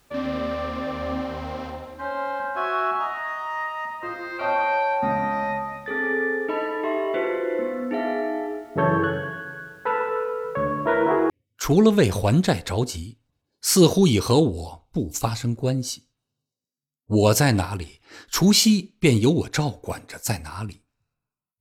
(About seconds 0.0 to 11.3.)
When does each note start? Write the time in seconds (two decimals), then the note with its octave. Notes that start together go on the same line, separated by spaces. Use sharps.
0.11 D#2 C4 D5
1.98 C#4 C5
2.56 F#4 E5 G#5
2.99 D#5 A#5
4.02 F4 C5 D#6
4.39 C#5 D#5 G5 A5 C#6 F6
5.02 C#2 D#5
5.86 C4 G#4 A4 A6
6.49 D#4 A4 D#5 B5
6.83 G4 E5 C6
7.14 D#4 F4 F#4 B4 C5
7.59 B3
7.91 D#4 G#4 E5 F5
8.76 F#2 C#3 E3 A4 C#5 G6
9.04 F#6 G#6
9.85 A4 B4 B5 E6 F6
10.55 D2 C#5
10.86 E4 A#4 B4
11.06 E4 F#4 G#4